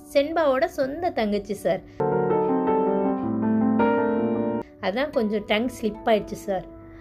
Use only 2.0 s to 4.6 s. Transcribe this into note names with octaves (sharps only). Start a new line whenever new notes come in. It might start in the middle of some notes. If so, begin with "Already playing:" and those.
Already playing: D3 F#3 A#3 A4 A#4 C5
F#3 A#4
D#4 A4
C4
G3 A4
G3
C4
A2
A3
C4
D4 A#4
A3
A#2
D4